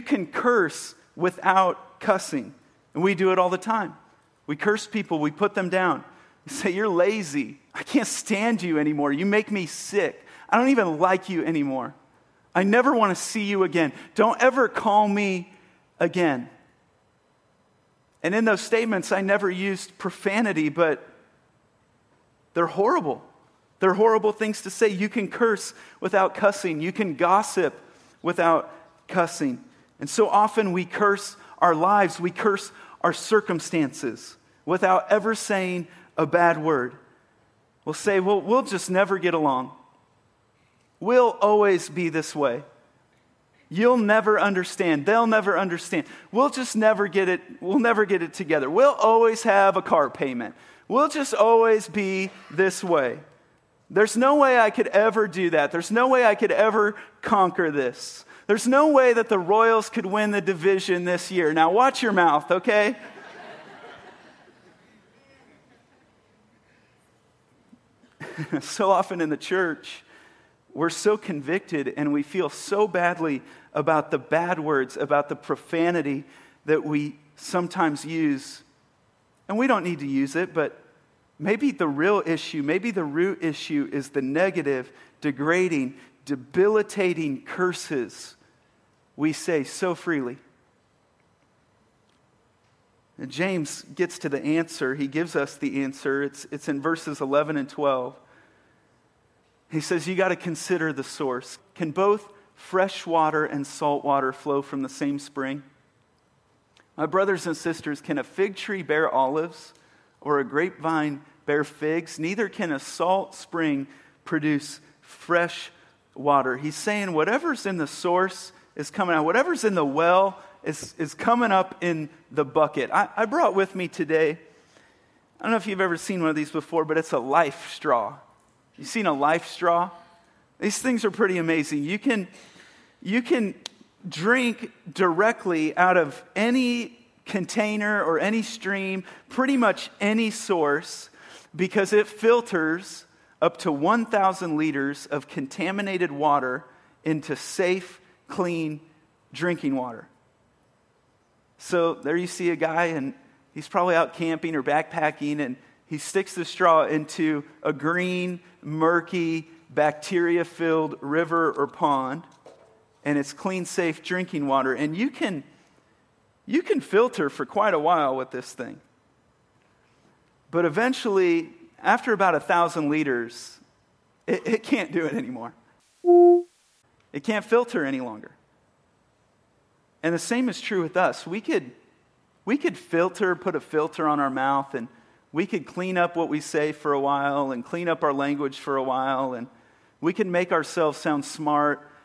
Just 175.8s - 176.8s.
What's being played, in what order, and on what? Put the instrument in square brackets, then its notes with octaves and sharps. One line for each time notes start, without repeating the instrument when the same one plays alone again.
[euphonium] F4